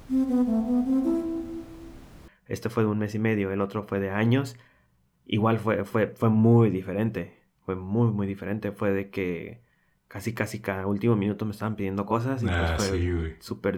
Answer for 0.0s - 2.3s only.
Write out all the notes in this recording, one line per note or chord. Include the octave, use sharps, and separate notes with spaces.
C4
B3
A3
B3
C4
E4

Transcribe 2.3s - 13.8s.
Este fue de un mes y medio, el otro fue de años. Igual fue, fue, fue muy diferente. Fue muy, muy diferente. Fue de que casi, casi cada último minuto me estaban pidiendo cosas y pues Ah, fue sí, súper